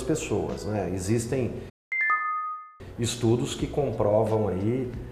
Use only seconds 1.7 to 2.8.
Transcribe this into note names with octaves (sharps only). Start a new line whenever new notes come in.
C7
A6
D#6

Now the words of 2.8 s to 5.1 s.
estudos que comprovam aí